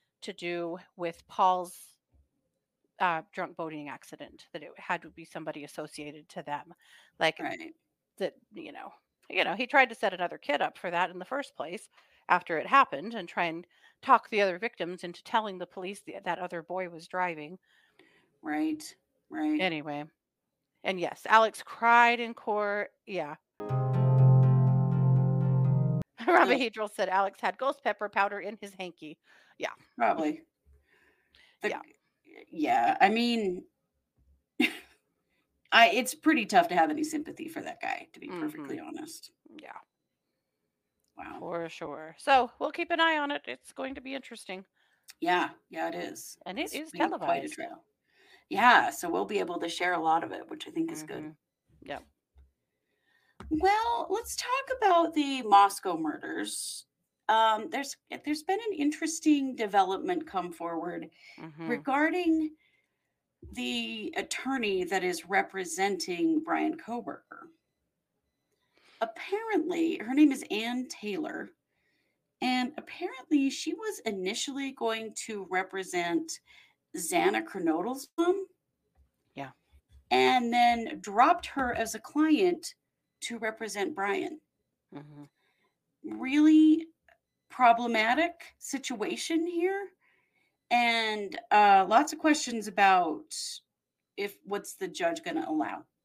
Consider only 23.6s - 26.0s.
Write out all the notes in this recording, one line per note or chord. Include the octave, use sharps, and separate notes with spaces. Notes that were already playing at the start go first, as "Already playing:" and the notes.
Already playing: G#3 C4 D#4 G#4
C3
F3 A3
C3
F3 A3
C3
F3 A#3 D4
C3
F3 A#3 D4
D#3